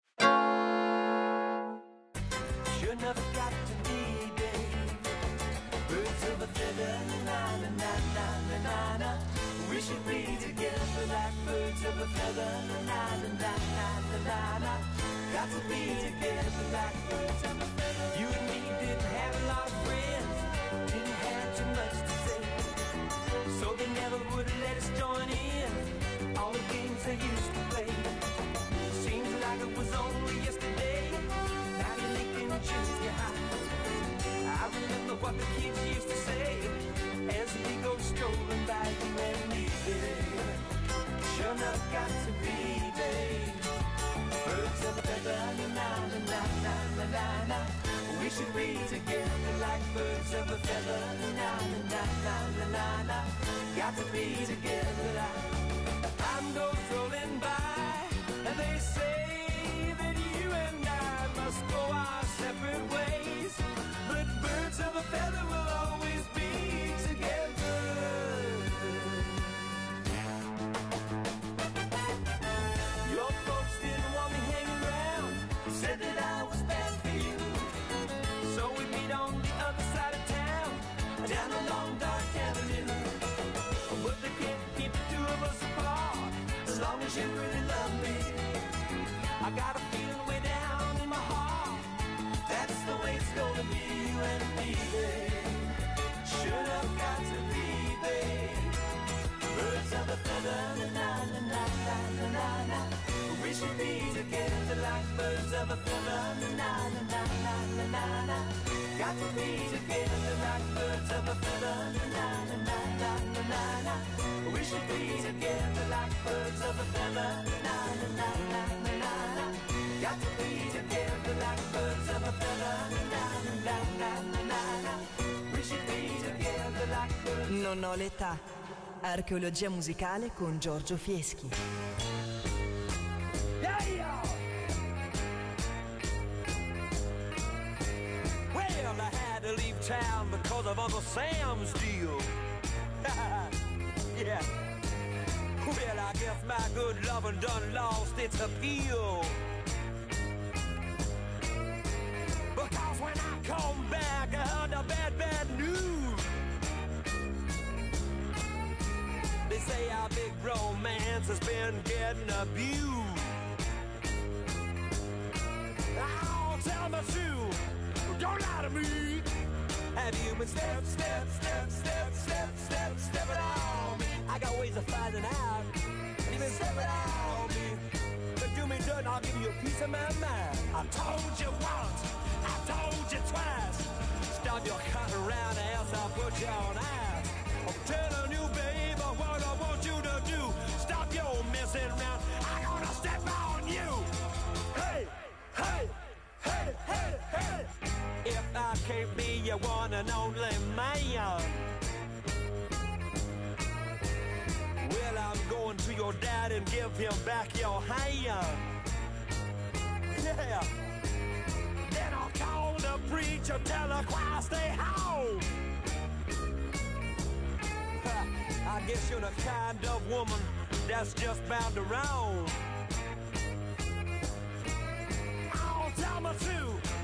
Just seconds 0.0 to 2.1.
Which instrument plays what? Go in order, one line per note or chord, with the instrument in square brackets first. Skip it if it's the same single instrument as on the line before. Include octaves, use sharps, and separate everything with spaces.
[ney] A3 [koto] C#4 F5 G5 [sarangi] F4 [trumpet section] B4 C#5 G#5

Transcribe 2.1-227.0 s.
Sure never got to be, babe. Birds of a feather, na na na na na na. We should be together like birds of a feather, na na na na na na. Got to be together like birds of a feather. You and me didn't have a lot of friends, didn't have too much to say, so they never would have let us join in all the games they used to play. Seems like it was only yesterday. Now you're Lincoln Junior High. I remember what the kids used to say as we go strolling by you and me, babe. Sure enough, got to be, babe. Birds of a feather, na na na na na na na. We should be together like birds of a feather, na na na na na na na. Got to be together like time goes rolling by, and they say that you and I must go our separate ways. But birds of a feather will a feather, na na na na na na na. We should be together like birds of a feather, na na na na na na na. Got to be together like birds of a feather, na na na na na na na. We should be together like birds of a feather, na na na na na na na. Got to be together like birds of a feather, na na na na na na. Non ho l'età Archeologia musicale con Giorgio Fieschi. Well, I had to leave town because of Uncle Sam's deal. yeah. Well, I guess my good lovin' done lost its appeal. Because when I come back, say our big romance has been getting abused. Oh, tell the truth. Don't lie to me. Have you been step, step, step, step, step, step, stepping on me? I got ways of finding out. You been stepping on me. But do me dirt, I'll give you a piece of my mind. I told you once, I told you twice. Stop your cutting around, else I'll put you on ice. I'm telling you, babe, messing around. I'm gonna step on you. Hey, hey, hey, hey, hey. If I can't be your one and only man. Well, I'm going to your dad and give him back your hand. Yeah. Then I'll call the preacher, tell the choir stay home. I guess you're the kind of woman that's just bound to roam. Oh, tell me too.